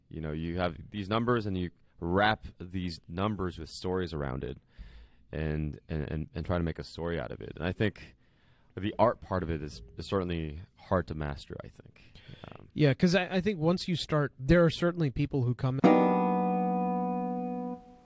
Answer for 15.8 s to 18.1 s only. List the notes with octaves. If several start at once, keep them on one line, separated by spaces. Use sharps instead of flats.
F#3 A#3 B3 D4 D#4 G4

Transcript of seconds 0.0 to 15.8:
You know, you have these numbers and you wrap these numbers with stories around it and, and, and, try to make a story out of it. And I think the art part of it is, is certainly hard to master, I think. Um, yeah, because I, I think once you start, there are certainly people who come